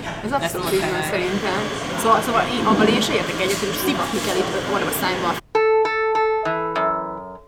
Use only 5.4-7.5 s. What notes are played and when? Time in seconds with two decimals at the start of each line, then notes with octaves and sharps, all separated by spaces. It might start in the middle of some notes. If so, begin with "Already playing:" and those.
5.55 A4
5.85 A4
6.15 A4
6.45 E3
6.76 F#2